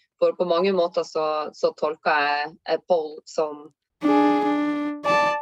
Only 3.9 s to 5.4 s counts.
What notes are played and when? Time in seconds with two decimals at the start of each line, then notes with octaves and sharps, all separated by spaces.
4.02 D4 G#4
4.45 D4
5.05 D5 A5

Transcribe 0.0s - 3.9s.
For på mange måter så, så tolka jeg pole som